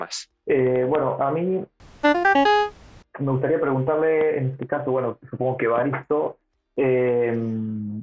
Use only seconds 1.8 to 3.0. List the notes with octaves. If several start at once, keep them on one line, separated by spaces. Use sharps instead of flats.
D4
F4
G4
C#4
G#4